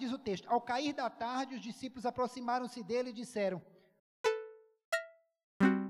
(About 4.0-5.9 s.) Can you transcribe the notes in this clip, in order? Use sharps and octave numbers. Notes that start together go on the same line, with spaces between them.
A4 B4
E5 F6 A#6
G3 C4 F#4